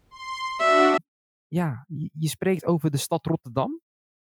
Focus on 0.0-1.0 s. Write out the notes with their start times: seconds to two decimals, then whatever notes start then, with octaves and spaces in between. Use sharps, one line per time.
0.11 C6
0.59 D4 F#4 E5